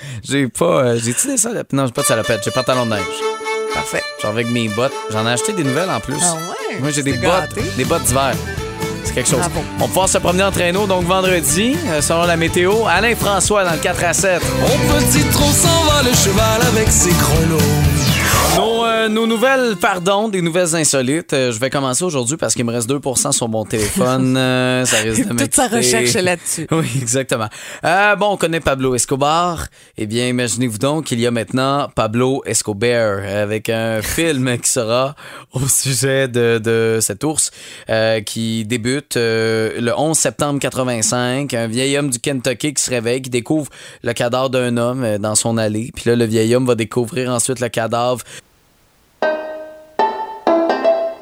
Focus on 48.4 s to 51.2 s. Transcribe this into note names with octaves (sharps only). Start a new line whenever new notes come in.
D#4
A4
E4
C4
E5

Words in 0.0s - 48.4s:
J'ai pas... euh, J'ai-tu des salopettes? Non, j'ai pas de salopettes. J'ai pas de talons de neige. Parfait. Genre avec mes bottes. J'en ai acheté des nouvelles en plus. Ah ouais? Moi, j'ai des T'es bottes, gâté. des bottes d'hiver. C'est quelque chose. Bravo. On va pouvoir se promener en traîneau, donc vendredi, euh, selon la météo. Alain François dans le 4 à 7. Au petit trot s'en va le cheval avec ses grelots. Nos, euh, nos nouvelles, pardon, des nouvelles insolites. Euh, je vais commencer aujourd'hui parce qu'il me reste 2 sur mon téléphone. Euh, ça risque de Toute sa recherche là-dessus. Oui, exactement. Euh, bon, on connaît Pablo Escobar. Eh bien, imaginez-vous donc qu'il y a maintenant Pablo Escobar avec un film qui sera au sujet de, de cet ours qui débute le 11 septembre 85. Un vieil homme du Kentucky qui se réveille, qui découvre le cadavre d'un homme dans son allée. Puis là, le vieil homme va découvrir ensuite le cadavre